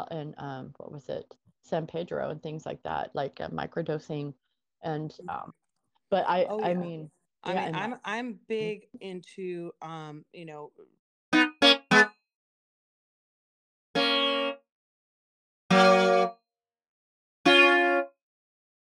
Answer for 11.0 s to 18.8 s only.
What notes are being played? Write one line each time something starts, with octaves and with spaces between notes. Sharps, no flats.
B3 D#4
A#3 C#4
G#3 B3
A#3 C#4
F#3 A#3
C#4 F4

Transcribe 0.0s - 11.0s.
And um, what was it? San Pedro and things like that, like uh, microdosing. And mm-hmm. um, but I, oh, yeah. I mean, I yeah, mean, I'm I'm big into um, you know,